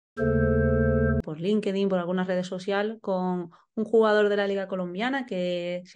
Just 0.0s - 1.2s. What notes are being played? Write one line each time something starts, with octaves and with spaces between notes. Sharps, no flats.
D#2 C#3 A3 A4 C5